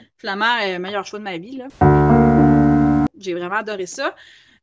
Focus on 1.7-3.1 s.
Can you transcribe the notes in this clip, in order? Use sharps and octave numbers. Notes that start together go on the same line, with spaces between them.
D2
A#3
D3